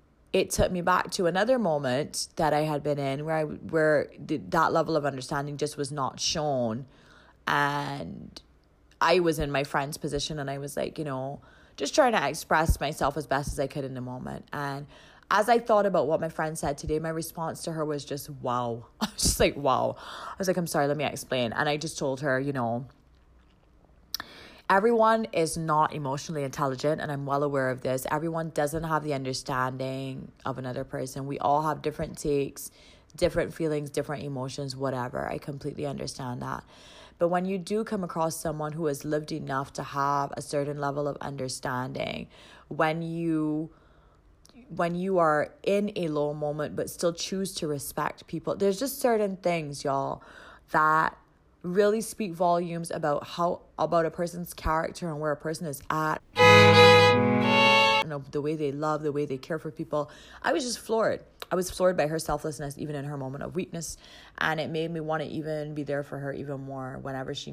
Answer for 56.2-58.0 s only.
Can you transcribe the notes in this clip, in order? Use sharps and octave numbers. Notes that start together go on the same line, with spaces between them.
G#2 E3 G#3 G#4 B4
G#4 B4
B2
G#3
A4 C#5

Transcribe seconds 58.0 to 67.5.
and the way they love the way they care for people. I was just floored. I was floored by her selflessness even in her moment of weakness. And it made me want to even be there for her even more whenever she